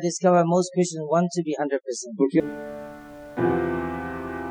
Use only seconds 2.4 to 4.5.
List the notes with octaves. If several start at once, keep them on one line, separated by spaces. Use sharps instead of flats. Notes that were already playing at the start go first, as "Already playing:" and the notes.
Already playing: D3 A3 D4
E2 C3 F3 B3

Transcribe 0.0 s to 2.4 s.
discovered most Christians want to be 100%. Porque